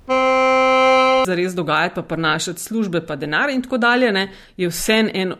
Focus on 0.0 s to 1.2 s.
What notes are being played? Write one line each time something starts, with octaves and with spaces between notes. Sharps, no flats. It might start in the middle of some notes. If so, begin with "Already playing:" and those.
C4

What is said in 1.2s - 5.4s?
zares dogajati, pa prenašati službe, pa denar in tako dalje, ne, je vse en